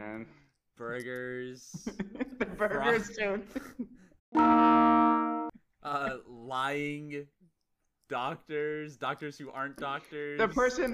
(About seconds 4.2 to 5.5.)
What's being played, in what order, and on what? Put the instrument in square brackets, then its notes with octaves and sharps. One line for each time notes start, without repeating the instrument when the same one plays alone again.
[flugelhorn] A#3 [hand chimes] D#4 A#5 E6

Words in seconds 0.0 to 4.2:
man. Burgers. the burgers too.